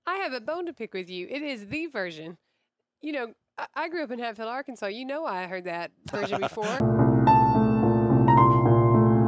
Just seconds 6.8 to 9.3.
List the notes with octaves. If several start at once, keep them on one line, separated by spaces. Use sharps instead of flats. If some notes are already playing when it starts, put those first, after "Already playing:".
Already playing: C2 A#2 A3
C2
C2 A5
A3
A#2
C2
A#5
A#2 C6
A#2
A3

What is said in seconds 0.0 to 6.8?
I have a bone to pick with you. It is the version. You know, I- I grew up in Hatfield, Arkansas. You know, I heard that version before